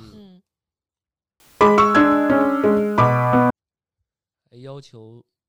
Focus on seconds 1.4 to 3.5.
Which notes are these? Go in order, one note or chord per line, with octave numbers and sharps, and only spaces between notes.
G#3 B5 D6
C#6 E6
D4 E6 G#6
C#4
G#3
B2 B5 D6
B3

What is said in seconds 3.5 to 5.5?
还要求